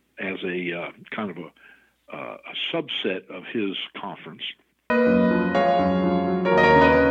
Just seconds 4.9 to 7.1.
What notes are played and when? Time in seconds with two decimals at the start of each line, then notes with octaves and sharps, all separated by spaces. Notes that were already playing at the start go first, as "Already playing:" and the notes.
Already playing: A#3 B4 D#5
5.07 F#2
5.31 F3
5.55 G#3 C#5 F5
5.79 F#2
6.03 F3
6.27 F#3
6.45 A#4 C#5
6.51 D#2
6.58 D#5
6.63 A#4 C#5
6.75 C#3
6.81 B4 D#5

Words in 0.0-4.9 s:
as a uh, kind of a, uh, a subset of his conference.